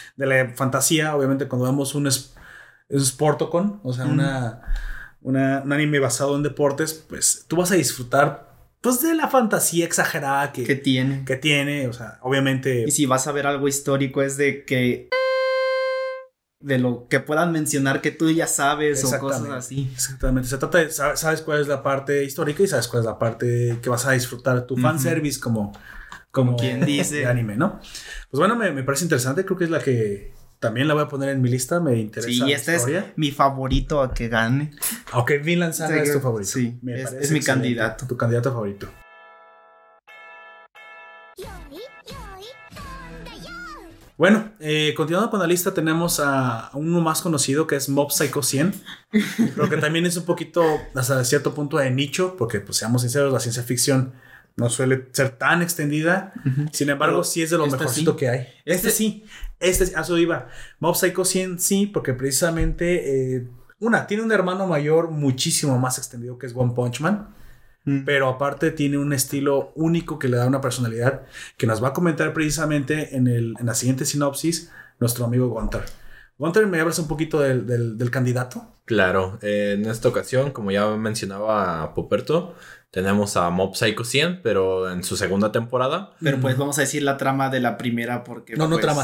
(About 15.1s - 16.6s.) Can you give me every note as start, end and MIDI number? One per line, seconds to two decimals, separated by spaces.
15.12 16.22 72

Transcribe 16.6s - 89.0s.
de lo que puedan mencionar que tú ya sabes o cosas así. Exactamente, se trata de, sabes, cuál es la parte histórica y sabes cuál es la parte que vas a disfrutar, tu Ujú. fanservice como, como quien dice. de anime, ¿no? Pues bueno, me, me parece interesante, creo que es la que también la voy a poner en mi lista, me interesa. Sí, y este es mi favorito a que gane. Aunque Vin Lanzana es tu favorito. Sí, me es, mi candidato. Tu candidato favorito. Bueno, eh, continuando con la lista, tenemos a uno más conocido que es Mob Psycho 100, pero que también es un poquito, hasta cierto punto, de nicho, porque, pues seamos sinceros, la ciencia ficción no suele ser tan extendida. Sin embargo, Pero sí es de lo este mejorcito sí. que hay. Este, Este- sí, este sí, a eso iba. Mob Psycho 100 sí, porque precisamente, eh, una, tiene un hermano mayor muchísimo más extendido que es One Punch Man. Mm. Pero aparte tiene un estilo único que le da una personalidad que nos va a comentar precisamente en, el, en la siguiente sinopsis nuestro amigo Gunter. Gunter, ¿me hablas un poquito del, del- del candidato? Claro, eh, en esta ocasión, como ya mencionaba Poperto, tenemos a Mob Psycho 100, pero en su segunda temporada. Pero pues vamos a decir la trama de la primera porque No, no pues, trama,